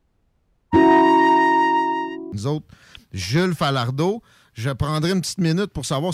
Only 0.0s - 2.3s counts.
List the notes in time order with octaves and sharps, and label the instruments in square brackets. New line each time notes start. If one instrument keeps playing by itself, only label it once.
[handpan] C#4 E4 F#4 [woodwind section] A#5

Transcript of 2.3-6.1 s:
nous autres. Jules Falardeau, je prendrai une petite minute pour savoir